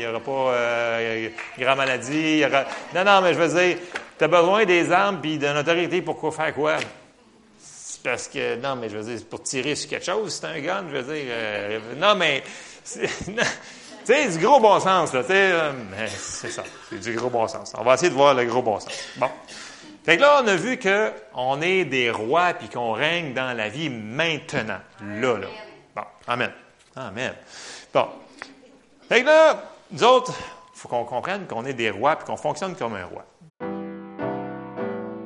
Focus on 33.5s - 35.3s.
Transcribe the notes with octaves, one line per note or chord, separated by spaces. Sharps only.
G2 E3 B3
C2 C3 E3 B3 D4
A2 G3 B3 E4